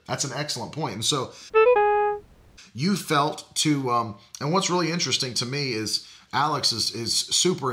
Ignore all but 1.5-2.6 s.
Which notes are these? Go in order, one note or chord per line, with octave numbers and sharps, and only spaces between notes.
A4
B4
G#4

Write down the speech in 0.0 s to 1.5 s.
That's an excellent point. And so